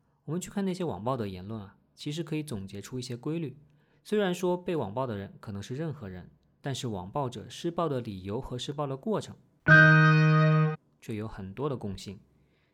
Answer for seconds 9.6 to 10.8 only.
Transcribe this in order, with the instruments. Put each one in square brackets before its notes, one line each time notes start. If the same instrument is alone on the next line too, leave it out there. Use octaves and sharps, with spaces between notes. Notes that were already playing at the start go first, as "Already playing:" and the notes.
[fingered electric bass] D#3 [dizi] D#5 [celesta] F#6 G6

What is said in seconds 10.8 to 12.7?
却有很多的共性。